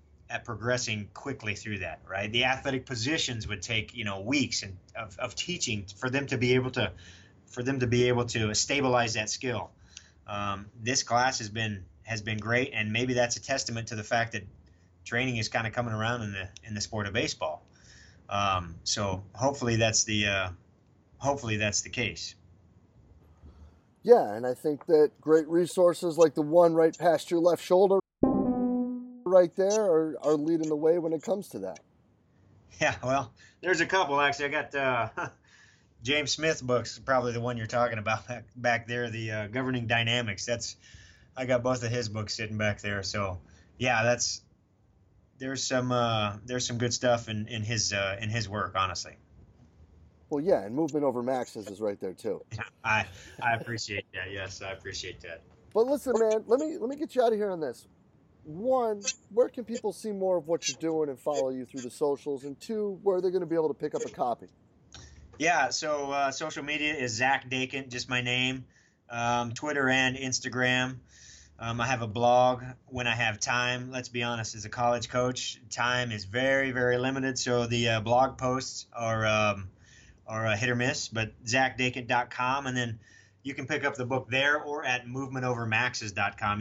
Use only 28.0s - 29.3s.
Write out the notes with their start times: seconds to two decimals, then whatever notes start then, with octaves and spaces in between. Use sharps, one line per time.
28.23 C4
28.34 G3
28.45 B3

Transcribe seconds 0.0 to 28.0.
at progressing quickly through that, right? The athletic positions would take, you know, weeks and of, of teaching for them to be able to for them to be able to stabilize that skill. Um, this class has been has been great, and maybe that's a testament to the fact that training is kind of coming around in the in the sport of baseball. Um, so hopefully that's the uh, hopefully that's the case. Yeah, and I think that great resources like the one right past your left shoulder